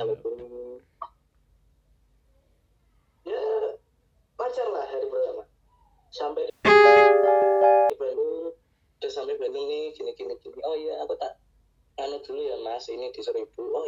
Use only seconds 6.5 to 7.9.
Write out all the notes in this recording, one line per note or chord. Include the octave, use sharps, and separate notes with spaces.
G4 G#4
D5 F5 G#5
G4
D5 F5 G#5
G4
D5 F5 G#5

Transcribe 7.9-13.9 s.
di Bandung udah sampai Bandung nih gini gini. Gini oh iya aku tak anu dulu ya mas ini di Seribu. Oh